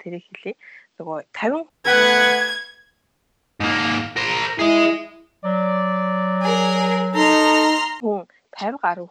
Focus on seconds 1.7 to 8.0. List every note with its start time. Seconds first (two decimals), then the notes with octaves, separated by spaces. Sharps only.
1.85 A3 B3 B4 F#5 G#6
3.60 G#2 A#3
4.17 A#4 C5
4.59 E4 G#4 D#5
5.45 F#3 D5
6.42 G#4 A#4
7.15 D#4 A4 A#5 C6 F6